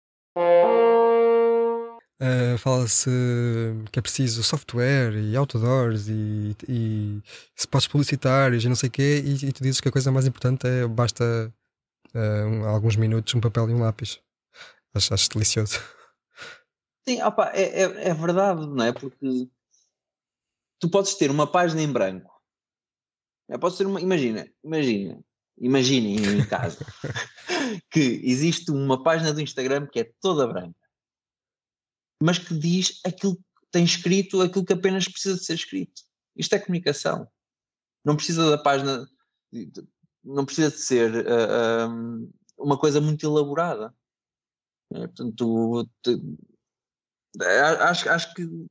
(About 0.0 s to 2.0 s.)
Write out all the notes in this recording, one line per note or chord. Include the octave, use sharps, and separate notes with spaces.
F3
A#3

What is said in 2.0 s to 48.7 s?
uh, fala-se que é preciso software e outdoors e, e spots publicitários e não sei o quê, e, e, tu dizes que a coisa mais importante é basta uh, um, alguns minutos, um papel e um lápis. Acho, acho delicioso. Sim, opa, é, é, é verdade, não é? Porque tu podes ter uma página em branco. É, pode ser uma, imagina, imagina, imaginem em casa que existe uma página do Instagram que é toda branca, mas que diz aquilo que tem escrito, aquilo que apenas precisa de ser escrito. Isto é comunicação. Não precisa da página, não precisa de ser uh, ah, um, ah, uma coisa muito elaborada. É, portanto, te, acho, acho que